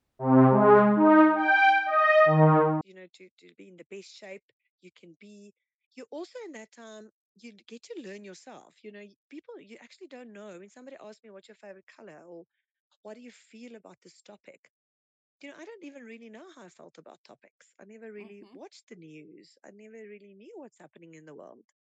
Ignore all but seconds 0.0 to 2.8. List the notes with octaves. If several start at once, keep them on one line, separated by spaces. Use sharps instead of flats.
C3
G#3
D#4
G5
D#5
D#3